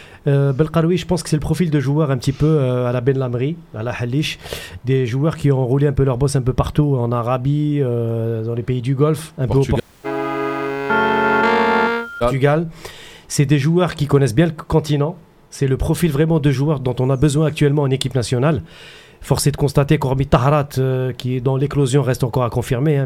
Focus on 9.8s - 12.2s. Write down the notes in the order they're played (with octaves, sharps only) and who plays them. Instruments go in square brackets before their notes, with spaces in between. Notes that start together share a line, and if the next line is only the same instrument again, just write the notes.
[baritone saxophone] C#3 [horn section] E4 G#4
[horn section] F#2 F#3 F#4 [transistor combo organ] A3 [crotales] F6
[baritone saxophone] A#3